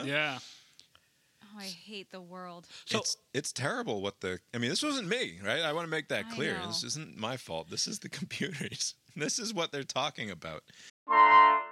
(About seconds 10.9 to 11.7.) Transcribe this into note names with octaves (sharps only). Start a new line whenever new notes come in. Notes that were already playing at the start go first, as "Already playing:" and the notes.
A3 D4 F4 A#5 C6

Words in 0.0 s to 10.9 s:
Yeah. Oh, I hate the world. So- it's it's terrible what the I mean this wasn't me, right? I want to make that clear. This isn't my fault. This is the computers. This is what they're talking about